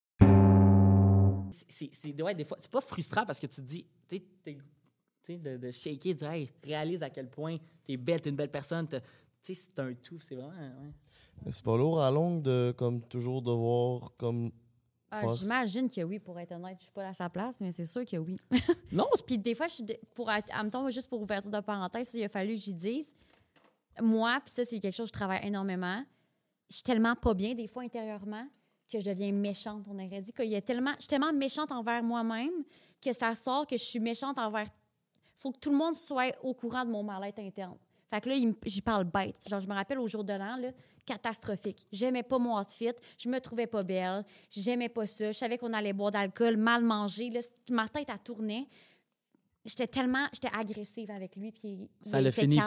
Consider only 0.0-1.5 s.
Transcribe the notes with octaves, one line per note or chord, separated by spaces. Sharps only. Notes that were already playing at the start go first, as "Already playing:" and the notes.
G2 G3 C#4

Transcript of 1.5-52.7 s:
c'est c'est- ouais, des fois, c'est pas frustrant parce que tu te dis, tu sais, de, de shaker, de dire, hey, réalise à quel point t'es belle, t'es une belle personne, t'as- tu sais, c'est un tout, c'est vraiment, ouais. C'est pas lourd à longue de comme toujours devoir comme Ah, J'imagine que oui, pour être honnête. Je suis pas à sa place, mais c'est sûr que oui. Non, c'est Puis des fois, je suis de- pour être, admettons, juste pour ouverture de parenthèse, il a fallu que j'y dise. Moi, puis ça, c'est quelque chose que je travaille énormément. Je suis tellement pas bien, des fois, intérieurement, que je deviens méchante. On aurait dit qu'il a. Je suis tellement méchante envers moi-même que ça sort que je suis méchante envers. faut que tout le monde soit au courant de mon mal-être interne. Fait que là, j'y parle bête. Genre, je me rappelle au jour de l'an, catastrophique. J'aimais pas mon outfit, je me trouvais pas belle, j'aimais pas ça, je savais qu'on allait boire d'alcool, mal manger, ma tête, elle tournait. J'étais tellement, j'étais agressive avec lui, puis ça l'a fini calme.